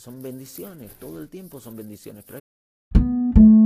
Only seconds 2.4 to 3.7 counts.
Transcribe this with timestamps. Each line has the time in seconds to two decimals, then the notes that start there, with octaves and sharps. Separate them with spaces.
2.95 B3
3.36 A3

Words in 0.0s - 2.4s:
Son bendiciones, todo el tiempo son bendiciones, pero